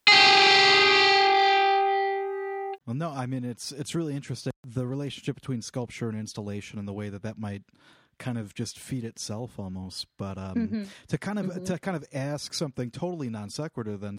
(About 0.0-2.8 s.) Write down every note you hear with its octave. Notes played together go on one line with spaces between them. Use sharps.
G4 G#4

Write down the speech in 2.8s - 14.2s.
Well, no, I mean it's it's really interesting the relationship between sculpture and installation and the way that that might kind of just feed itself almost. But um, mm-hmm. to kind of mm-hmm. to kind of ask something totally non sequitur, then.